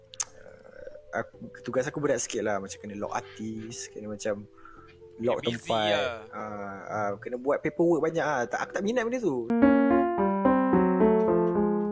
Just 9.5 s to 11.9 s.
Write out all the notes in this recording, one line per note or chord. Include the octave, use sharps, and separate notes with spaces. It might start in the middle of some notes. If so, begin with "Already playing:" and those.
Already playing: A#3
C#4
F4
G3
C4
F#3
A3
F3
G#3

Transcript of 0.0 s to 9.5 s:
uh, aku, Tugas aku berat sikit lah Macam kena lock artis Kena macam Lock Busy tempat lah. uh, uh, Kena buat paperwork banyak lah tak, Aku tak minat benda tu.